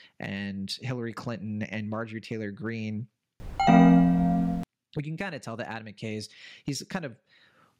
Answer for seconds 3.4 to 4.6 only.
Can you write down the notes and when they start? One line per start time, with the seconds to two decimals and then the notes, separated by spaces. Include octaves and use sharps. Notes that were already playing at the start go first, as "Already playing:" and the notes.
3.60 G5
3.67 F3 A3 C4 F5